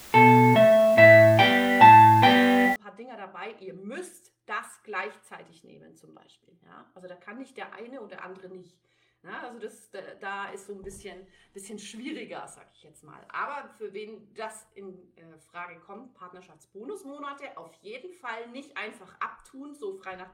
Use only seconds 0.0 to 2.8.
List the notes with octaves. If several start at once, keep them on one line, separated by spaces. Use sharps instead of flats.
B2 A4
A3 E5
A2 E5
G3 B3 G5
A2 A5
G3 B3 G5